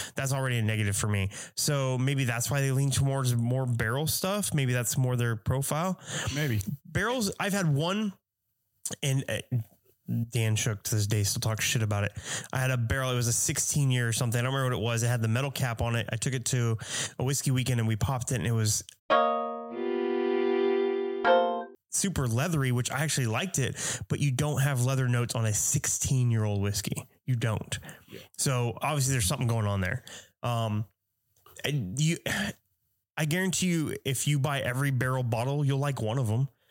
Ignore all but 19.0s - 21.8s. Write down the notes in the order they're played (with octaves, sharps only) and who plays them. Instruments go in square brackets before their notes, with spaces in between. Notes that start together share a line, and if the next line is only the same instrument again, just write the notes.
[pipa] A#3 C#5 D#5
[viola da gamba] B3 F4 G4
[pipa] A#3 A4 C5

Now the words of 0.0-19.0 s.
that's already a negative for me. So maybe that's why they lean towards more barrel stuff. Maybe that's more their profile. maybe Barrels. I've had one, and uh, Dan Shook to this day still talks shit about it. I had a barrel. It was a 16 year or something. I don't remember what it was. It had the metal cap on it. I took it to a whiskey weekend and we popped it, and it was